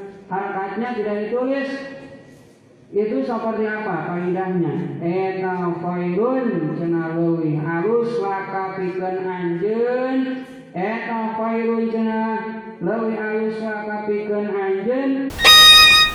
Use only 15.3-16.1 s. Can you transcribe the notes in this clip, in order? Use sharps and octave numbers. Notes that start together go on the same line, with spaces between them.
D#6 A#6